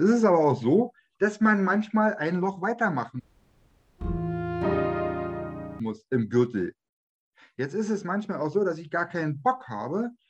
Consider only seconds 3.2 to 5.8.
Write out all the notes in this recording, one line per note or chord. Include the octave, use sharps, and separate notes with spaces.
E2 A2 F4
C#3 G3 D#4 D#5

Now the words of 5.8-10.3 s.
muss im Gürtel. Jetzt ist es manchmal auch so, dass ich gar keinen Bock habe